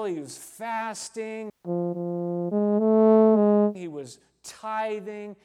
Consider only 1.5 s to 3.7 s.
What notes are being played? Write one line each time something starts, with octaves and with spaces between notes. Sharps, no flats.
F3
F3
G#3
A3
G#3